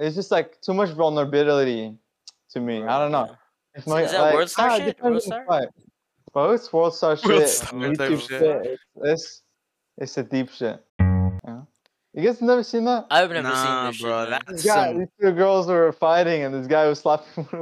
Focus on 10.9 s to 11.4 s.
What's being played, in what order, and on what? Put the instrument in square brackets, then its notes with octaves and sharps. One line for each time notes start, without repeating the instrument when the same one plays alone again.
[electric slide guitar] F#2